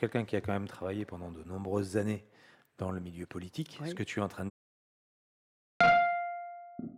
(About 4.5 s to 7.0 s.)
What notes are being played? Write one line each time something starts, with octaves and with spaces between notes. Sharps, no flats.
F5